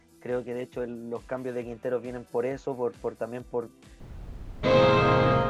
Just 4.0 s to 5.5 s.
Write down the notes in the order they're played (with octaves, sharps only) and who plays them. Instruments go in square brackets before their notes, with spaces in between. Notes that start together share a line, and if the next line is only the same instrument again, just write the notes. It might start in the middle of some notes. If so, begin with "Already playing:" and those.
[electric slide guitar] E2 A2 C3 [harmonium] A#3 G#4 D#5 [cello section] C5